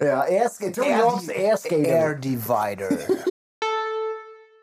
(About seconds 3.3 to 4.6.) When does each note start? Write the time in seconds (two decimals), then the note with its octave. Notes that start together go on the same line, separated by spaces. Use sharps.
3.62 A4